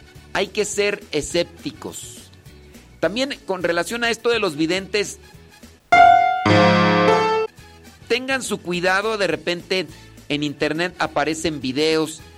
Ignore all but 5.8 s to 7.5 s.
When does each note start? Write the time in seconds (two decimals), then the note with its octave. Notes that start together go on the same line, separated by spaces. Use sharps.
5.92 F5 F#5
6.46 G#2 F3
7.08 A4